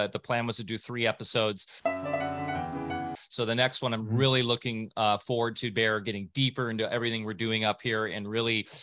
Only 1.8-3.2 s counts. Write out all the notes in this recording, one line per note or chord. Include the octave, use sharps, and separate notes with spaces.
F#2 E5
D3 D5
E5
F#2 F#5
D3
F#5
E2 G5
C#3 E3
E2 F#5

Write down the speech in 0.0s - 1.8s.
Uh, the plan was to do three episodes.